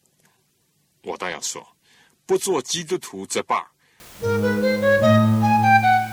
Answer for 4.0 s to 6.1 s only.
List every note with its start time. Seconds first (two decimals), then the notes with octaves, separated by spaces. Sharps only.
4.21 G#2 A#4
4.42 B4
4.62 C5
4.82 C#5
5.02 A2 D#5
5.42 G#5
5.63 G5
5.83 F#5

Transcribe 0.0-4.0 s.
我倒要说，不做基督徒则罢。